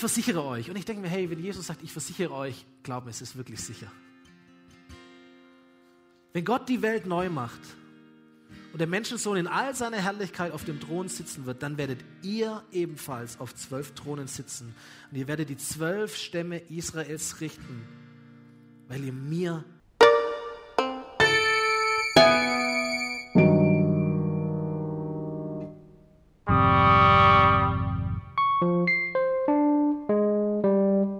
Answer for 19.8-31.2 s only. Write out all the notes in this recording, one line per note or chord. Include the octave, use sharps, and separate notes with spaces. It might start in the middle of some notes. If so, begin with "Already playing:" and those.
A#4 D5
C4
A4 A6 C#7 D7
B3 E5 G#5
G2 D#3 F#3 D7
G#1 F2 C3 G3 C#6 D#6
C#6
F3
C7
C5
D4
G#3
G3